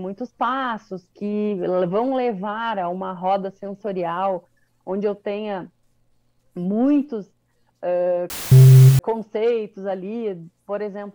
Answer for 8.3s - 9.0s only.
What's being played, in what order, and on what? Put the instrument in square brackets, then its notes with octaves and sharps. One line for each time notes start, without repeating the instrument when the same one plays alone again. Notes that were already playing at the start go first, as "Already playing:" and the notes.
[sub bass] C3